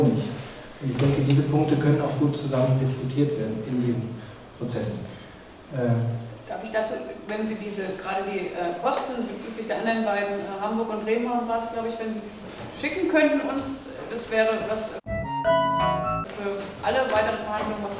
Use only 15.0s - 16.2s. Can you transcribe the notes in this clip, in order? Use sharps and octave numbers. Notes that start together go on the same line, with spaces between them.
E1 C2 G#2 E5
C#3 A#5
F2 C#3 E5 B5 F#6
D2 D3 F3 D#5 F#5 C#6
A1 E6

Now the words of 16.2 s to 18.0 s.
für alle weiteren Verhandlungen was